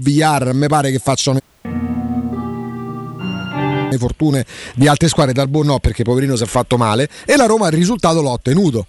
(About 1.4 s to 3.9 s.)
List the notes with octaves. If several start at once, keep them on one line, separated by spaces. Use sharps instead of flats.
F2 B2 D#3 A#3 B3
E4 G4 G#5
D#3
G2 F#3 F6
C#2 F#2 C#3 D4 G4 B4 C#5 G#5